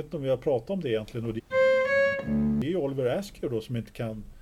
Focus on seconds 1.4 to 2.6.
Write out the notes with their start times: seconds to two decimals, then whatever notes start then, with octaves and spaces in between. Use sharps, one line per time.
1.52 C5
1.88 C#5
2.23 D2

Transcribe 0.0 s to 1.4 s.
vet inte om vi har pratat om det egentligen och det